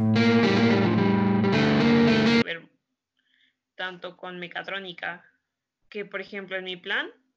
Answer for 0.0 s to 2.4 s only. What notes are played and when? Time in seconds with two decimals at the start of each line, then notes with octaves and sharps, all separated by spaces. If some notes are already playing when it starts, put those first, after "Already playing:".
Already playing: A2
0.16 A#3
0.43 A2 G3
0.57 A#3
0.70 G3
0.84 F3
0.98 G3
1.44 G3
1.52 G2 D3 A3
1.80 A#3
2.07 A3
2.26 A#3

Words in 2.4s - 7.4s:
ver tanto con mecatrónica, que por ejemplo en mi plan